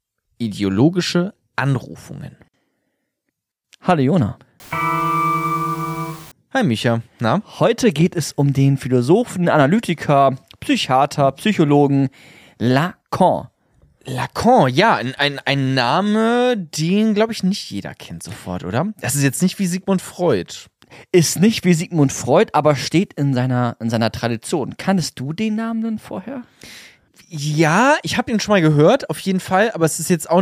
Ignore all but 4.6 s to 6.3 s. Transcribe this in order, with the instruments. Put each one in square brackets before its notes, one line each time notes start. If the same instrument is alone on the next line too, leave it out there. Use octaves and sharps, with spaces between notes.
[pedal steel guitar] D#3 E3 E4 [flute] D6